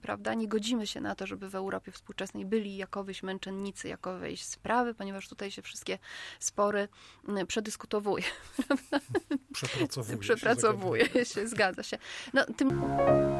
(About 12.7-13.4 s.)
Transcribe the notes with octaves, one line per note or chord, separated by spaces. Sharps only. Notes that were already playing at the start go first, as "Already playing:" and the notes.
Already playing: C#2
C#3
C#5
C#2 D#5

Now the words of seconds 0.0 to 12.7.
prawda? Nie godzimy się na to, żeby w Europie współczesnej byli jakowyś męczennicy, jakoweś sprawy, ponieważ tutaj się wszystkie spory przedyskutowuje. Przepracowuje. Przepracowuje się, się, zgadza się. No, tym